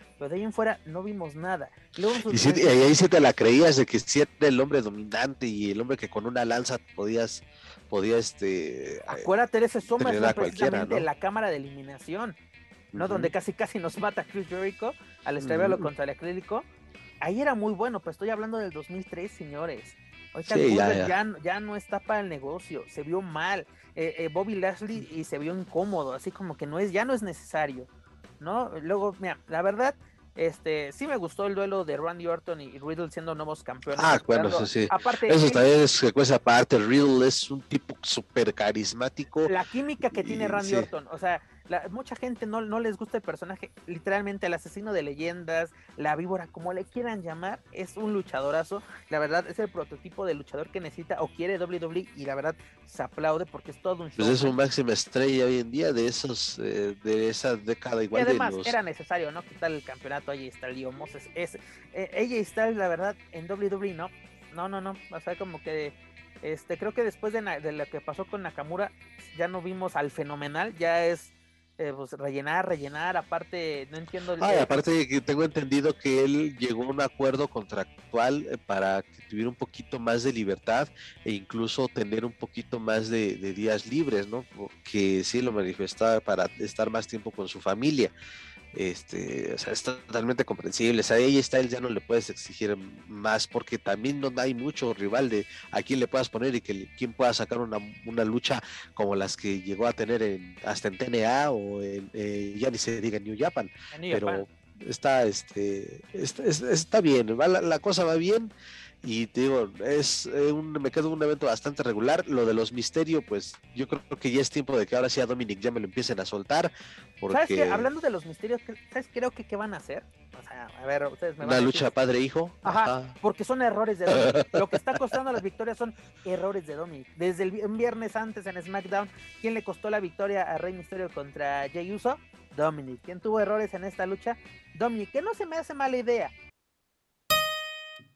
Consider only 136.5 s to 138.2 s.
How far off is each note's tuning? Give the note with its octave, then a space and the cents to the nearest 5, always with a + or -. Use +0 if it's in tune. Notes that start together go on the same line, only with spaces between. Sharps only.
D#5 +0 D#6 +0